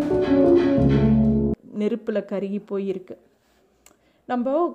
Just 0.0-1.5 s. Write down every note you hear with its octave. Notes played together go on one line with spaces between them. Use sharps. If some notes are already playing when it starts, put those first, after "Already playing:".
Already playing: D4
F#4
C#4
F4
C#4
C#2
A3